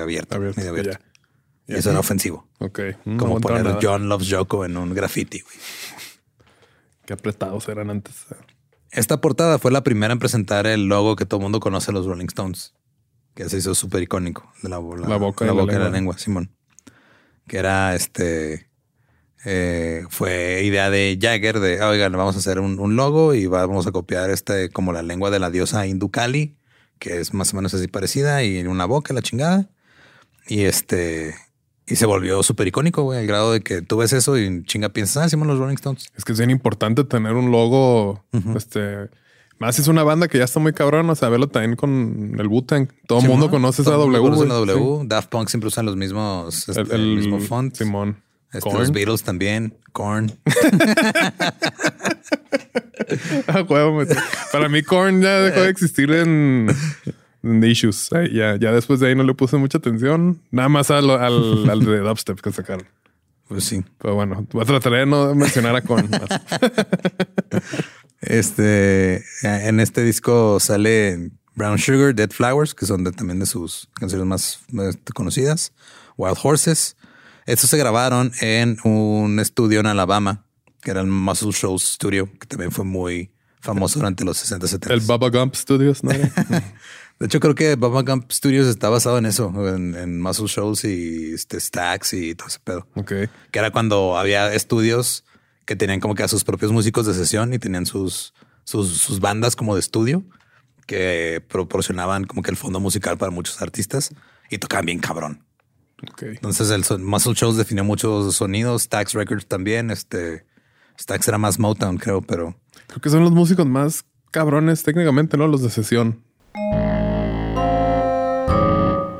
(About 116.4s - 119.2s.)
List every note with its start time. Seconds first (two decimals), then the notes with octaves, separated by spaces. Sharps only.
116.55 G#3 D#5
116.72 A1
117.56 C4 F5
118.48 D#1 F2 G#2 C#5 D6 D#6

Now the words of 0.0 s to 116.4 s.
abierto, Abierto, medio abierto. Y eso era ofensivo. Ok. No Como poner nada. John Loves Yoko en un graffiti. güey. Qué apretados eran antes. Esta portada fue la primera en presentar el logo que todo el mundo conoce de los Rolling Stones, que se hizo súper icónico. De la, La boca y la la boca y la lengua, Simón. Que era este. Eh, fue idea de Jagger de, "Ah, oigan, vamos a hacer un, un logo y vamos a copiar este como la lengua de la diosa Hindu Kali, que es más o menos así parecida, y una boca, la chingada. Y este. Y se volvió súper icónico, güey, al grado de que tú ves eso y chinga piensas, ah, hicimos los Rolling Stones. Es que es bien importante tener un logo, este, más es una banda que ya está muy cabrón, o sea, verlo también con el Wu-Tang. Todo el mundo conoce esa todo W. mundo conoce la güey. W. Daft Punk siempre usan los mismos, este, El, el, el- mismo font. Simón. Este, los Beatles también. Ah, me- Para mí, Korn ya dejó de existir en, en Issues. Ay, ya, ya después de ahí no le puse mucha atención. Nada más al, al, al de Dubstep que sacaron. Pues sí. Pero bueno, voy a tratar de no mencionar a Korn. más. Este, en este disco sale Brown Sugar, Dead Flowers, que son de- también de sus canciones más, más conocidas. Wild Horses. Estos se grabaron en un estudio en Alabama, que era el Muscle Shoals Studio, que también fue muy famoso durante los 60, 70. El Baba Gump Studios, ¿no? De hecho, creo que Baba Gump Studios está basado en eso, en, en Muscle Shoals y este, Stacks y todo ese pedo. ok. Que era cuando había estudios que tenían como que a sus propios músicos de sesión y tenían sus, sus, sus bandas como de estudio que proporcionaban como que el fondo musical para muchos artistas y tocaban bien cabrón. Entonces el son- Muscle Shoals definió muchos sonidos, Stax Records también, este Stax era más Motown creo, pero Creo que son los músicos más cabrones técnicamente, ¿no? Los de sesión,